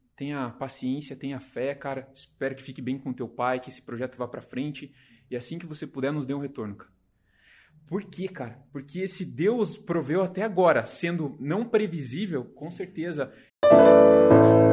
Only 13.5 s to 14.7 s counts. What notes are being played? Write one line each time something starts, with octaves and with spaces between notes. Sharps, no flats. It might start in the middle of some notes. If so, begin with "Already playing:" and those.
D5
F#2 E3 A3 E5
B4
D5
A1 A2 A3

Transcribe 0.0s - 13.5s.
Tenha paciência, tenha fé, cara. Espero que fique bem com teu pai, que esse projeto vá para frente. E assim que você puder, nos dê um retorno, cara. Por quê, cara? Porque esse Deus proveu até agora, sendo não previsível, com certeza